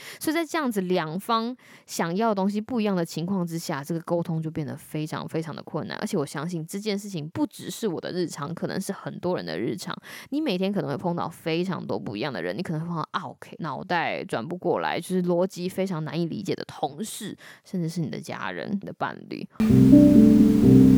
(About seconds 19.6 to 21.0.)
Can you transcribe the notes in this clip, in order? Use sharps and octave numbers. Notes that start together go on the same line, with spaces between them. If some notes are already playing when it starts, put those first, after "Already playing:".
Already playing: A3
C2
D4
A3
A3
C2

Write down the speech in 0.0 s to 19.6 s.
所以在这样子两方想要的东西不一样的情况之下，这个沟通就变得非常非常的困难。而且我相信这件事情不只是我的日常，可能是很多人的日常。你每天可能会碰到非常多不一样的人，你可能会碰到 OK 脑袋转不过来，就是逻辑非常难以理解的同事，甚至是你的家人、你的伴侣。